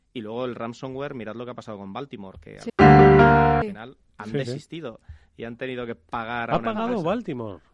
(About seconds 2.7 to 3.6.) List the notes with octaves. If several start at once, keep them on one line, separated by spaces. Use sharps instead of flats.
D2 D3 G3 A#3 G4
G3 G4
A#3 A#4